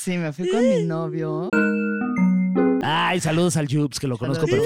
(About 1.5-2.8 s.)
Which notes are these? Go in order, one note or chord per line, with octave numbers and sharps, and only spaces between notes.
G#3 D#4 A#4 F6 F#6 E7
B3
F#3 C7
C4 F4 G#4 B4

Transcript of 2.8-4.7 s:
Ay, saludos al Jubs, que lo conozco Saludos.